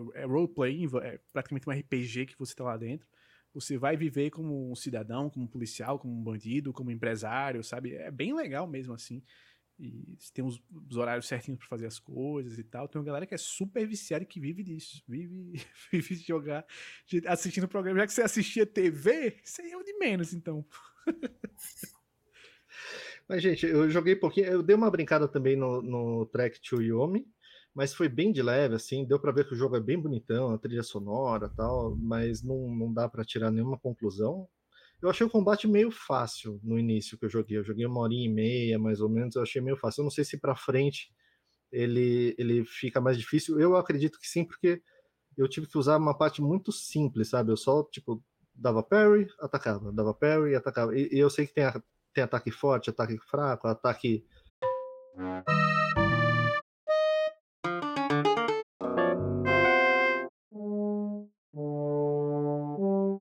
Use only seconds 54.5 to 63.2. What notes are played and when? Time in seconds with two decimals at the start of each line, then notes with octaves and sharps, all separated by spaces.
54.62 C5 B5
55.15 F#2
55.48 D#3 G3 D#5 E6
55.96 G#1 G3 E4 D5 A#5
56.10 A#2 D#3
56.89 D#5
57.64 F3
57.82 D4
57.96 C#4
58.10 D3
58.25 G#4
58.37 A#3
58.48 A4
58.81 F#2 B2
58.97 F3 C#5 D5
59.19 G1
59.46 C3 F4 C5
59.65 F#5
60.54 G#3
61.56 D3
62.78 G3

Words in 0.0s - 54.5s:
É roleplay, é praticamente um RPG que você tá lá dentro. Você vai viver como um cidadão, como um policial, como um bandido, como um empresário, sabe? É bem legal mesmo assim. E tem os, os horários certinhos para fazer as coisas e tal. Tem uma galera que é super viciada e que vive disso. Vive, vive de jogar, de, assistindo programa. Já que você assistia TV, isso aí é o de menos, então. Mas, gente, eu joguei pouquinho. Eu dei uma brincada também no, no Track to Yomi, mas foi bem de leve, assim. Deu para ver que o jogo é bem bonitão, a trilha sonora tal, mas não, não dá para tirar nenhuma conclusão. Eu achei o combate meio fácil no início que eu joguei. Eu joguei uma horinha e meia, mais ou menos. Eu achei meio fácil. Eu não sei se para frente ele, ele fica mais difícil. Eu acredito que sim, porque eu tive que usar uma parte muito simples, sabe? Eu só, tipo, dava parry, atacava, dava parry, atacava. E, e eu sei que tem, a, tem ataque forte, ataque fraco, ataque